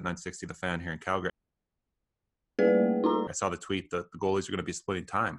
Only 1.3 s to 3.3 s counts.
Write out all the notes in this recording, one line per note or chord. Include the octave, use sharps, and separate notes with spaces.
G3 A3 A#3 G#4 B4 D5
D#4 F4 A#5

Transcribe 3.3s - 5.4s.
I saw the tweet that the goalies are going to be splitting time.